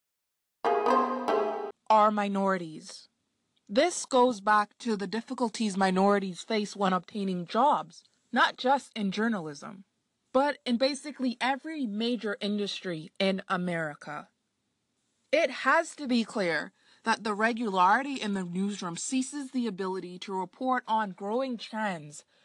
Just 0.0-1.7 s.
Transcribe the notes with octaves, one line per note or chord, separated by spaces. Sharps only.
A#3 G4 G#4
B3 B4 C5
A3 G4 G#4